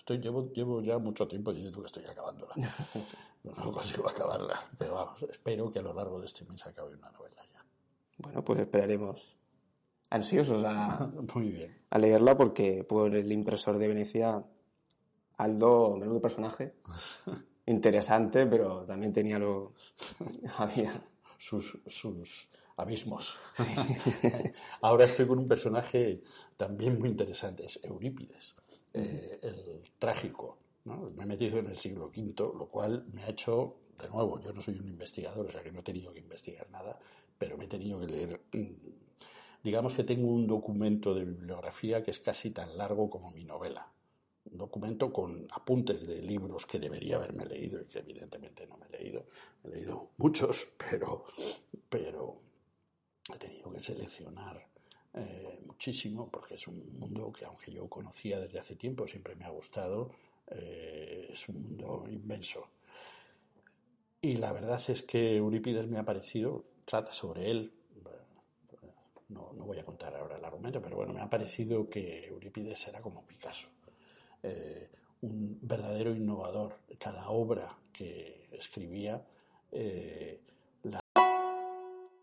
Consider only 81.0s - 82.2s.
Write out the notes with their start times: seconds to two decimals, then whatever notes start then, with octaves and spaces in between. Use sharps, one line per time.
81.16 F#4 B5